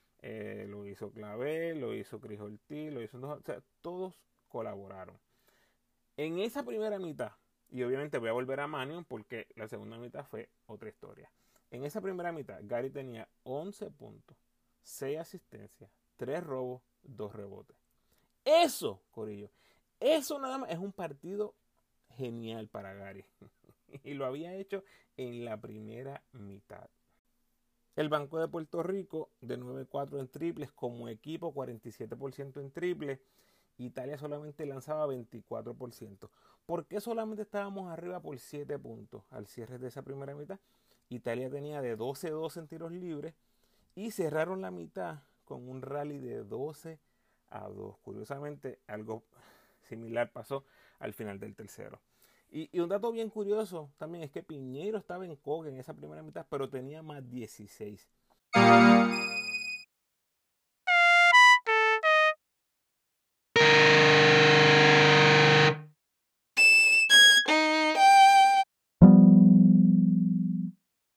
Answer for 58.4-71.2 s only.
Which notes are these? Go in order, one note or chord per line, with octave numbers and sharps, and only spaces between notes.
A#2 G3 A#3 F5 D#6 C#7
D#7
F5
B5
A4
D#5
D3 A#4
E7
G#6
D#4
G5
F3 G3 B3